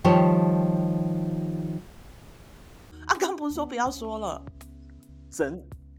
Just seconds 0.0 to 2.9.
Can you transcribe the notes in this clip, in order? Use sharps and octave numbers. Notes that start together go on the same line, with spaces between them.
D#3 F3 G3 G4 C#5 A5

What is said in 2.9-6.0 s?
阿刚不是说不要说了？真。